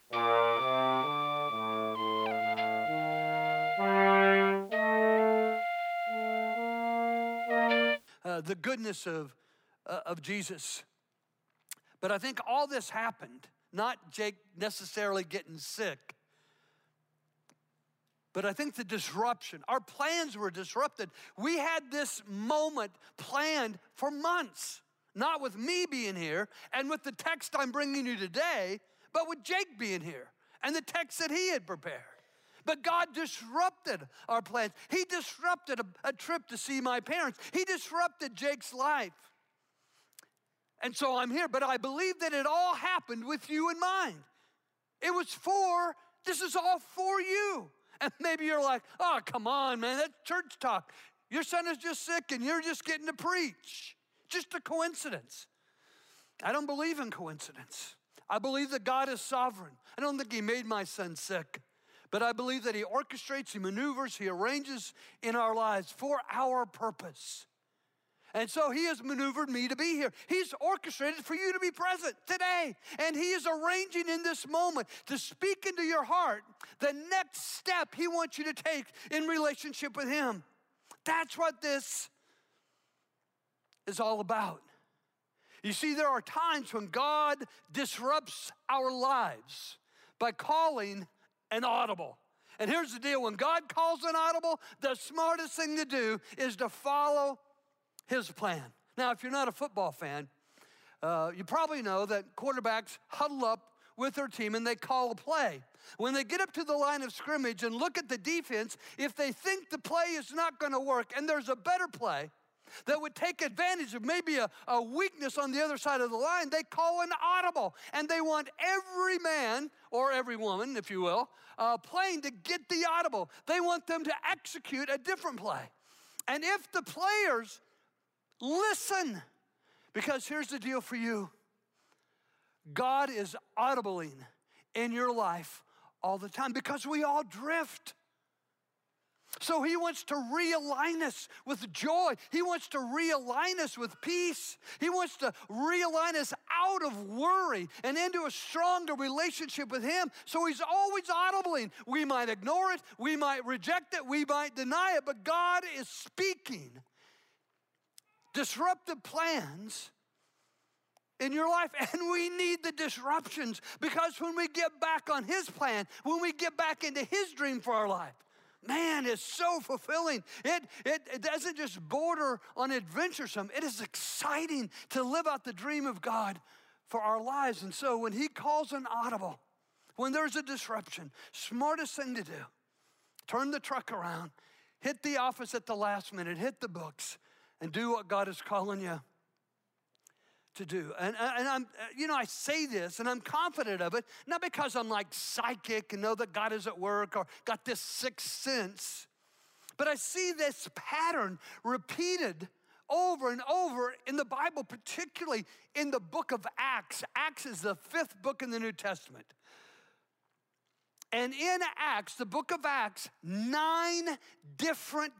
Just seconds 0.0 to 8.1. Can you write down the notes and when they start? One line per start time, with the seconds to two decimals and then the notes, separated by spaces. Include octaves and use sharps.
0.13 A#2 D6
0.58 C3
1.04 D3
1.51 A2
1.95 A2 C6
2.26 G5
2.31 F5
2.42 A2
2.57 F5
2.87 D#3
3.80 G3
4.71 A3 D#5
5.18 F5
6.10 A3
6.55 A#3
7.47 A#3 D#5 F5
7.70 D5